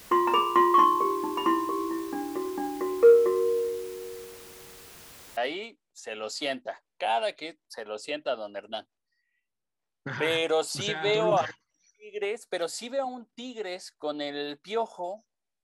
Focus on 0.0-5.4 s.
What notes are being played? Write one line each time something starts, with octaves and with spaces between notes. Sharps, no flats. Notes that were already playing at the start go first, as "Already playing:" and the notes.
F4 C6
A#5
G#4 B5
F4 C6
C#6
D#4 C6
G4
D#4
B5
E4 C6
G4
E4
D4
F#4
D4
F#4
A#4
F#4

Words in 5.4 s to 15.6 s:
ahí se lo sienta. Cada que se lo sienta don Hernán. Pero sí veo a Tigres, pero sí veo a un Tigres con el Piojo